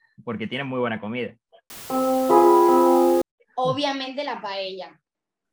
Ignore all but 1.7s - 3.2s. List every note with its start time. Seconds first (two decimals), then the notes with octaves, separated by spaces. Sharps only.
1.90 C4
2.29 F4 G#4 B4
2.68 C4